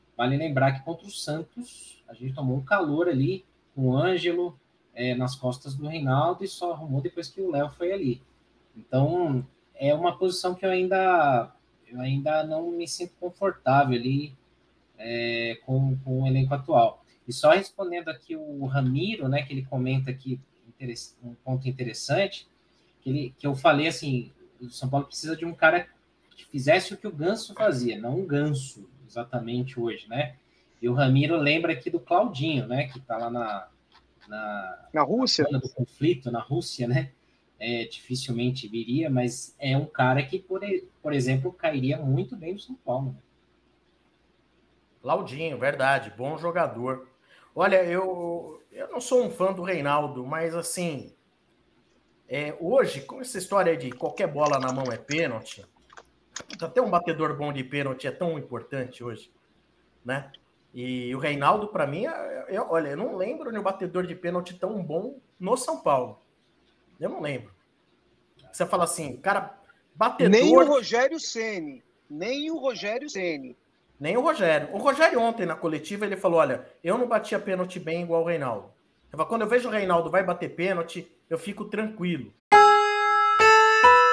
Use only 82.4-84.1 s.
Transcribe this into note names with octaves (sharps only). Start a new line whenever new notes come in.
G#4 G#5 E6 G#6 C7
A4 A5 E6 A6 E7
B4 B5